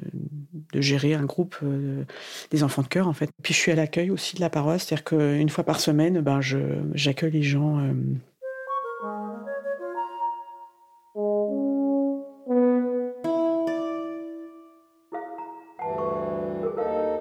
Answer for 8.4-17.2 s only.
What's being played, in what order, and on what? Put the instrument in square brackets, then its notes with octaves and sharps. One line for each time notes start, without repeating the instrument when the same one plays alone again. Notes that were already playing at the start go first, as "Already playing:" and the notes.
[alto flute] C5
C#6
A#4
G#3
A#3
C#5
C#5
F4
A#5
[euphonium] G#3
C#4
B3
[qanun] E4
D5
[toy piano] E4 G#4 F5
A#5
[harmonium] D2 G2 E3 [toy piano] F#5 A5
[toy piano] C#6
G#4 A#4
[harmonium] D#2 D#4 A4 [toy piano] E4 A#4 F5